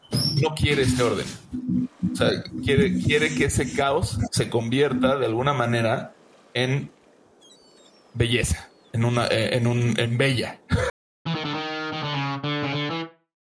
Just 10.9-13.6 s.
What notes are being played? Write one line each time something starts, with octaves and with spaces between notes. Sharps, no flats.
E3
D#3
D3
D#3
D#3
D3
C#3
D3
C#3
D3
E3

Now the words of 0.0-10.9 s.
no quiere ese orden. O sea, quiere, quiere que ese caos se convierta de alguna manera en belleza, en una, eh, en un, en bella.